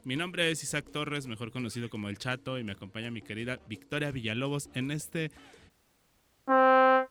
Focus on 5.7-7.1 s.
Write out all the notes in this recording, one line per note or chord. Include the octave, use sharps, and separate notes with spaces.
C4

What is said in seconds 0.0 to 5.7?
Mi nombre es Isaac Torres, mejor conocido como El Chato, y me acompaña mi querida Victoria Villalobos en este